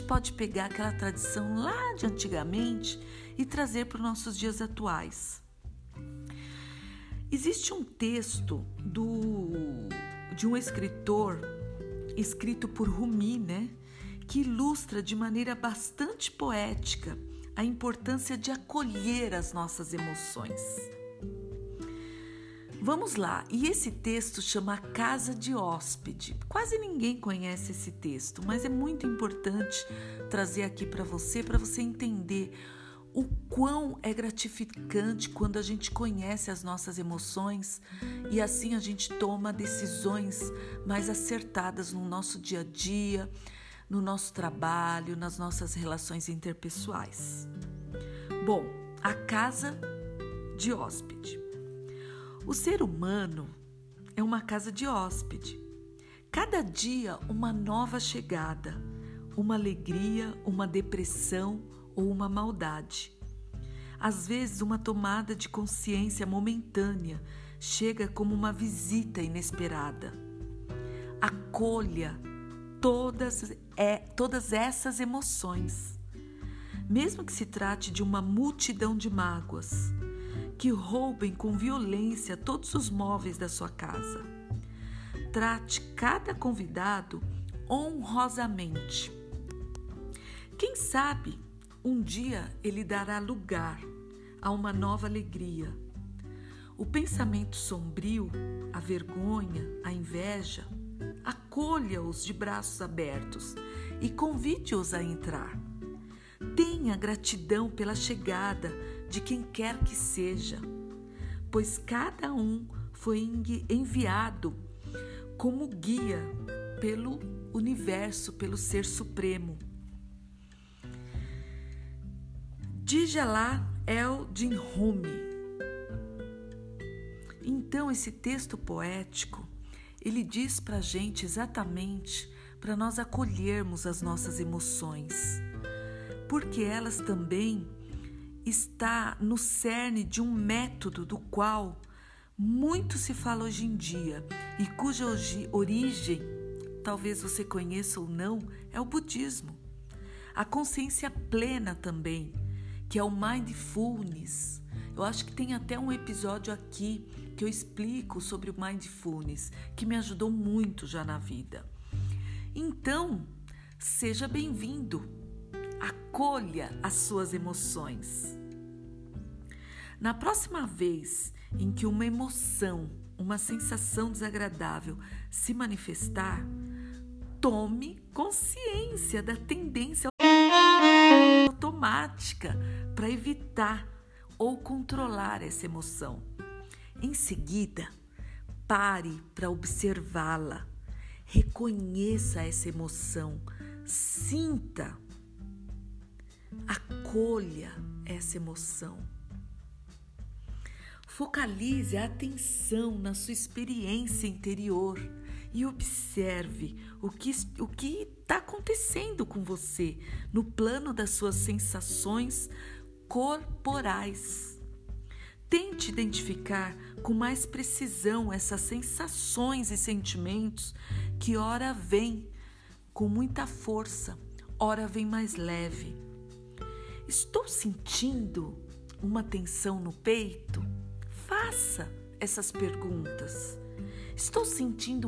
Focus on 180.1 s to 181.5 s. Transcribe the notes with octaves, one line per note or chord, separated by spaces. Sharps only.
D#4
F4
D#4
C#4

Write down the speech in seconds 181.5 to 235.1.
automática para evitar ou controlar essa emoção. Em seguida, pare para observá-la, reconheça essa emoção, sinta, acolha essa emoção. Focalize a atenção na sua experiência interior e observe o que o que está acontecendo com você no plano das suas sensações corporais. Tente identificar com mais precisão essas sensações e sentimentos que ora vêm com muita força, ora vem mais leve. Estou sentindo uma tensão no peito? Faça essas perguntas. Estou sentindo